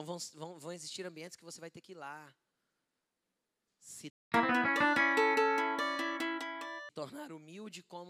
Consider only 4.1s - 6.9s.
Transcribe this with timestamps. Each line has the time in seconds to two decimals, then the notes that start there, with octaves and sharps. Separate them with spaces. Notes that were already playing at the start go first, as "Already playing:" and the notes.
4.34 A#3 E4
4.43 C4
4.49 B3
4.54 E4
4.65 C#4
4.76 D4 D5
4.96 C#4 E4
5.17 A4
5.37 A4
5.58 E4
5.79 D5
5.99 E4
6.20 E4
6.41 E4
6.61 D5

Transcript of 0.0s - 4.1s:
vão, vão, vão existir ambientes que você vai ter que ir lá. Se